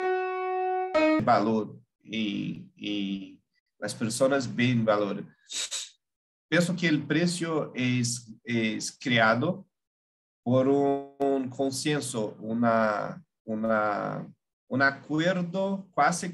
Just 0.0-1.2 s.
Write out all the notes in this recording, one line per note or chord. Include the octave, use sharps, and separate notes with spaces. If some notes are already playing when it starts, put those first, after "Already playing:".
Already playing: F#4
D#4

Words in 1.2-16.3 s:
valor y, y las personas ven valor. Pienso que el precio es, es creado por un consenso, una, una, un acuerdo casi